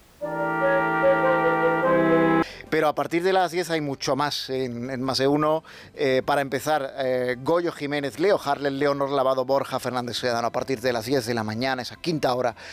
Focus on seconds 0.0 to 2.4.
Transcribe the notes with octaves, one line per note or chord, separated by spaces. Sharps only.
E3 A3 D4 G4 A#4 D5
C#5
C#5
C5
B4
B4
E3 G3 C4 E4 G#4 C5
B4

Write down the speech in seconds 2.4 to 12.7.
pero a partir de las 10 hay mucho más en, más de uno. Eh, para empezar, eh, Goyo Jiménez, Leo Harlem, Leonor Lavado, Borja Fernández Sedano, a partir de las 10 de la mañana, esa quinta hora